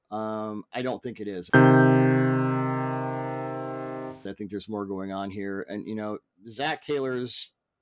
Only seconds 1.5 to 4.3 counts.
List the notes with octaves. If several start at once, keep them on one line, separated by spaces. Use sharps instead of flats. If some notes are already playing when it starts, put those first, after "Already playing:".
C3 D#3 G6